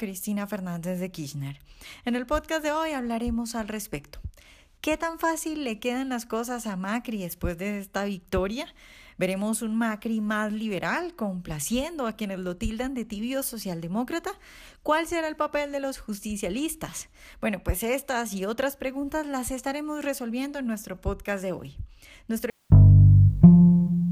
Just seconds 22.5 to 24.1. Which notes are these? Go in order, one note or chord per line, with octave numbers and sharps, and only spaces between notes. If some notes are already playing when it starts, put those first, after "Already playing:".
G1
F3